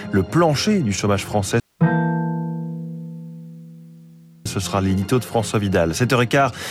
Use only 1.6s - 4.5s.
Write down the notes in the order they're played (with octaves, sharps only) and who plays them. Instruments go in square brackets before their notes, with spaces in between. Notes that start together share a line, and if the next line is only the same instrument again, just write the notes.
[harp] E3 A#3 A5 G6 A#6